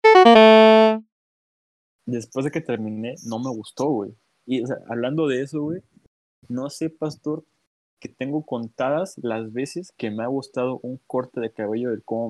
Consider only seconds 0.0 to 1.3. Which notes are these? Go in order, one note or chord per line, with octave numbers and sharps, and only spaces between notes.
A4
F#4
A#3
A3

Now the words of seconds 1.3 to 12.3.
Después de que terminé, no me gustó, güey. Y o sea, hablando de eso, güey, no sé, pastor, que tengo contadas las veces que me ha gustado un corte de cabello de cómo